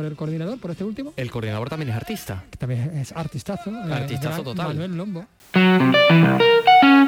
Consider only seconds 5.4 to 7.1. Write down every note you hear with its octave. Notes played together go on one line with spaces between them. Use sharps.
F#3
C3
D5
E3
C2
A#4
F#5
C#4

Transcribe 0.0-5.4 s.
el coordinador, por este último. El coordinador también es artista. también es artistazo. Eh, artistazo total. Manuel Lombo.